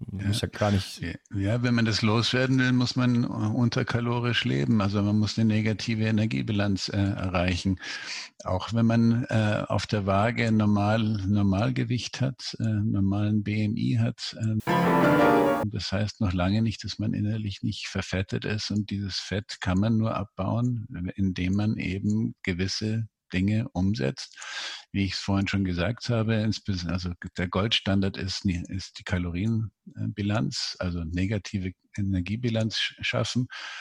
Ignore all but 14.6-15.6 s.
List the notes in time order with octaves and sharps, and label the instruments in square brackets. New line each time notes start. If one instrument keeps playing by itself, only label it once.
[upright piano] C#2 F3 B5
F1 C2 A3 D5
G1 C#2 D#3 D4 D5 F6
A#3 D4 G4 G#4 A#4 C#5
C#5